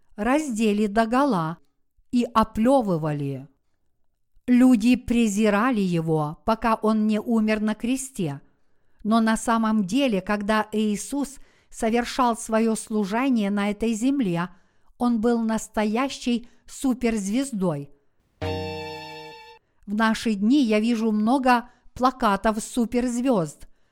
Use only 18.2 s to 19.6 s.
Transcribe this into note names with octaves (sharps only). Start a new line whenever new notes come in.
F#2 D#3 A#4 A5